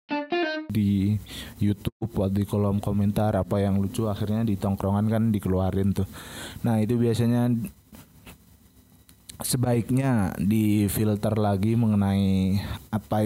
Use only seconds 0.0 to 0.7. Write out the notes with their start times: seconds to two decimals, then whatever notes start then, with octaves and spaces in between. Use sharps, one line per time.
0.11 D4
0.32 F4
0.43 D#4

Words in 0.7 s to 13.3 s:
di YouTube atau di kolom komentar apa yang lucu akhirnya di tongkrongan kan dikeluarin tuh. Nah, itu biasanya sebaiknya difilter lagi mengenai apa